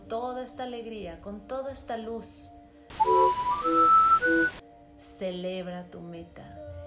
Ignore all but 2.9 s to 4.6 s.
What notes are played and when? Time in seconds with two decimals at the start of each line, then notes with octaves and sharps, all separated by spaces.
3.00 A5
3.04 F#4 A4 C5 B5
3.52 D6
3.62 E4 B4 E6
4.21 E4 B4 F#6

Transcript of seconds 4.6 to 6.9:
celebra tu meta